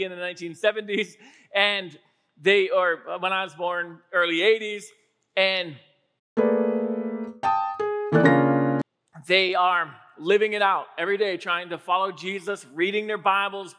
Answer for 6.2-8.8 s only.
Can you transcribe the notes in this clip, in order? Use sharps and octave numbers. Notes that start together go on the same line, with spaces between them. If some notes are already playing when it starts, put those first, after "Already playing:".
A3 A#3 G#4 B4 D5
G5 A5 D#6
G#4
D#3 E3 A#3 A4 D5 F#6
C#3 A#3 C#4 D4 F4 A#6